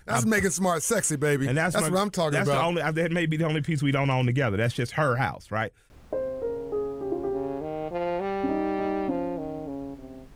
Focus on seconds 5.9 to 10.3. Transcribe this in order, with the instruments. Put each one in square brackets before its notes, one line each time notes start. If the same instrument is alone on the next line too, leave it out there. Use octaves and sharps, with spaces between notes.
[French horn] C3 [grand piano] C5
[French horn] C#3 [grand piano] A#4
[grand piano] G#4
G4
F4
G4
[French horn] C#3
D#3
F3
G3
[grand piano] C#4
D#4
D#4
[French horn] F3 [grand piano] C#4
[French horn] D#3
C#3
C3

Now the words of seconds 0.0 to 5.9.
That's making smart sexy, baby. And that's, my- what I'm talking that's about. The only, that may be the only piece we don't own together. That's just her house, right?